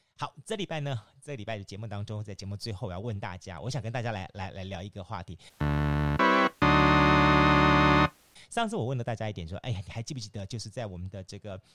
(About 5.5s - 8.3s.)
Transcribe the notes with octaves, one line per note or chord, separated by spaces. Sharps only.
D2
G3 C4 E4 B4 C#5
D2 F#3 D4 D#4 C6 D#6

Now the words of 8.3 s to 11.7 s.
上次我问了大家一点，说，哎呀，你还记不记得，就是在我们的这个